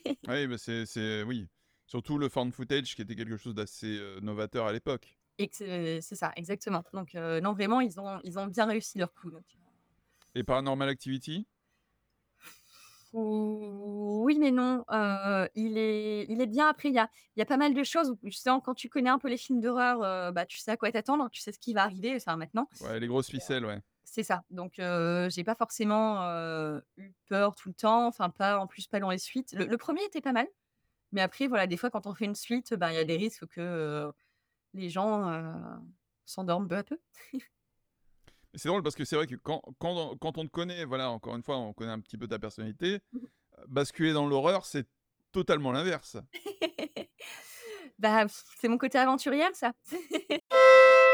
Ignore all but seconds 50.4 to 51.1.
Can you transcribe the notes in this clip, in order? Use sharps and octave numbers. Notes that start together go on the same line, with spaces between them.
C5 E5